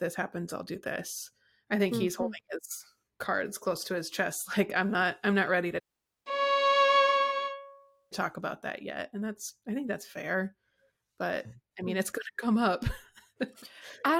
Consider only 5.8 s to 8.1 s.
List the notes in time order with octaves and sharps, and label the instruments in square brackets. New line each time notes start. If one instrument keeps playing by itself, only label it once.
[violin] C#5 C#6